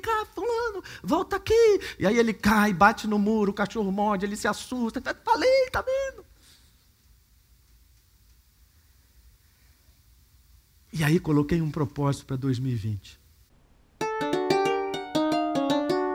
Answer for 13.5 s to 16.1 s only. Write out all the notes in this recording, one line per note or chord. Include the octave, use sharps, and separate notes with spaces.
A4
D4
F#4
G4
A#4
F#5
D#4
F5
C#4
D4
F#4